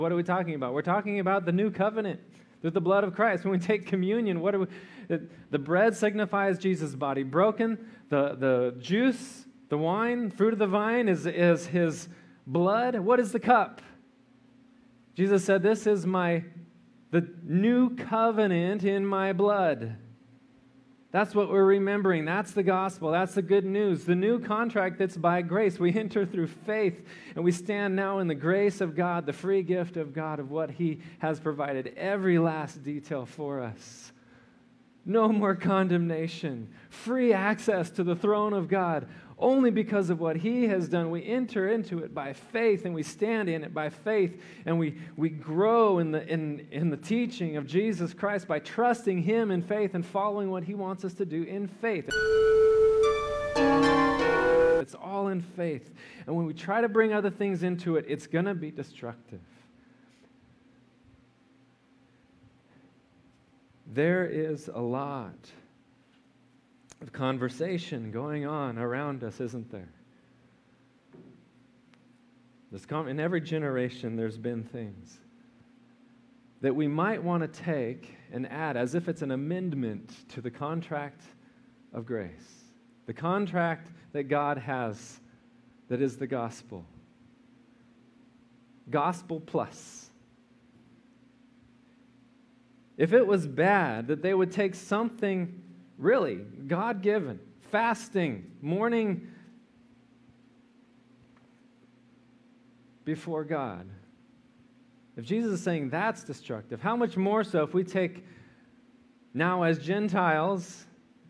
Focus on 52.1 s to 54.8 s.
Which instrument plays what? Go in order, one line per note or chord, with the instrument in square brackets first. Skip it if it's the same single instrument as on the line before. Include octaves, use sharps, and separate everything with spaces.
[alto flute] A4 [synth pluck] F#6
[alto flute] D5 [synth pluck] D6
[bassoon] D#3 [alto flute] C#4 [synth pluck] D5 G#5 A5
[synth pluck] G5 C6 A6
[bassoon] E3 [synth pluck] F#4 A#4 [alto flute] B4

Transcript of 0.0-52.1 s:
What are we talking about? We're talking about the new covenant through the blood of Christ. When we take communion, what do we, the bread signifies Jesus' body broken, the, the juice, the wine, fruit of the vine is, is his blood. What is the cup? Jesus said, This is my the new covenant in my blood. That's what we're remembering. That's the gospel. That's the good news. The new contract that's by grace. We enter through faith and we stand now in the grace of God, the free gift of God, of what He has provided, every last detail for us. No more condemnation, free access to the throne of God, only because of what He has done. We enter into it by faith and we stand in it by faith and we, we grow in the, in, in the teaching of Jesus Christ by trusting Him in faith and following what He wants us to do in faith.